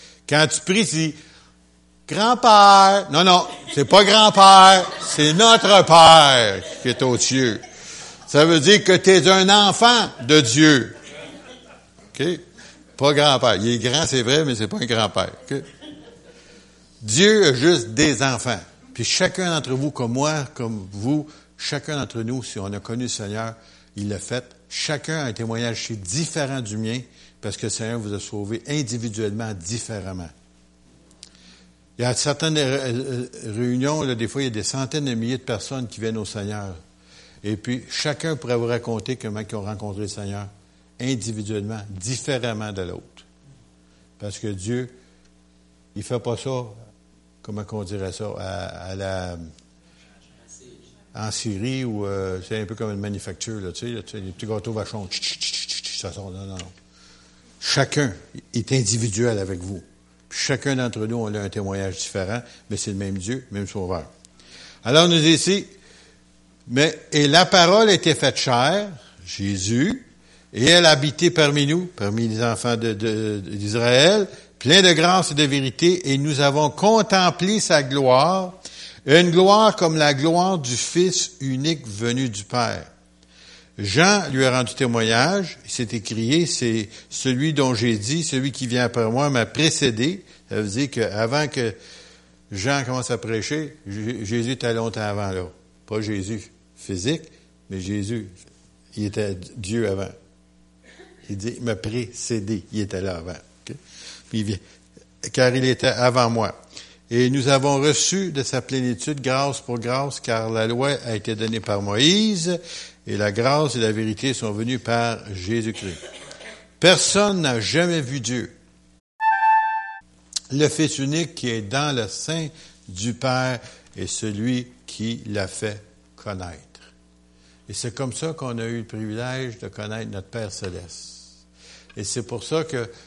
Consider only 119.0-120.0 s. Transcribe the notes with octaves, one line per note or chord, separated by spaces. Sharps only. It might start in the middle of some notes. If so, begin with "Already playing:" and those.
A5
G5
A5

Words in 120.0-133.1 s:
Le Fils unique qui est dans le sein du Père est celui qui l'a fait connaître. Et c'est comme ça qu'on a eu le privilège de connaître notre Père céleste. Et c'est pour ça que